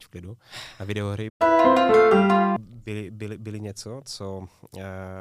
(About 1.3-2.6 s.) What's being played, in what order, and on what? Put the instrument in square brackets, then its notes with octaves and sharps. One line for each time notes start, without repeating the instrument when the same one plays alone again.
[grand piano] E4 E5 [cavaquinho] B4
[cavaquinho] F4
[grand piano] C4 C5
[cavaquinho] F4
[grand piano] A3 A4
[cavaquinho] F5
[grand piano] G3 G4 [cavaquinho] F5
[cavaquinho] F4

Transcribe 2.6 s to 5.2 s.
byly, byly, byly něco, co uh,